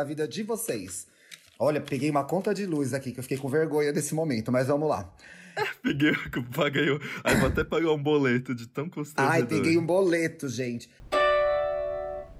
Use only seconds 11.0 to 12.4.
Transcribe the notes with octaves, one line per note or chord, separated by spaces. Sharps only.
F#4 D5 E5